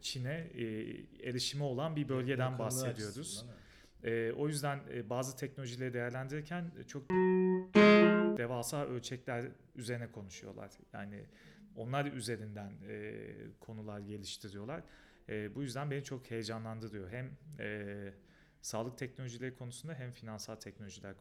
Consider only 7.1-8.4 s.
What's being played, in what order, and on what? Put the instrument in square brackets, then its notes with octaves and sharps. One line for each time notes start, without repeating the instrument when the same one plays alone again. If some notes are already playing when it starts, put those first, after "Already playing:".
Already playing: [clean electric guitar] F#3
[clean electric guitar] F3 [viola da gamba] G#3
[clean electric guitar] F3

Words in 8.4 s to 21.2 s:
devasa ölçekler üzerine konuşuyorlar. Yani onlar üzerinden e, konular geliştiriyorlar. E, bu yüzden beni çok heyecanlandırıyor. Hem e, sağlık teknolojileri konusunda hem finansal teknolojiler